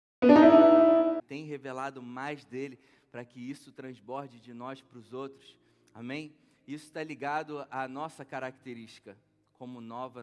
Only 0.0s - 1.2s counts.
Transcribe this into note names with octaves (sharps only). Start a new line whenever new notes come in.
B3
D4
D#4
E4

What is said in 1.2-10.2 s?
tem revelado mais dele para que isso transborde de nós para os outros. Amém? Isso está ligado à nossa característica como nova